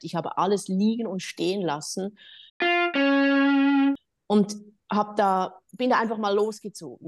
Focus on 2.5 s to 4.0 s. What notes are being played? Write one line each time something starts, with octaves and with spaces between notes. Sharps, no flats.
F4
C#4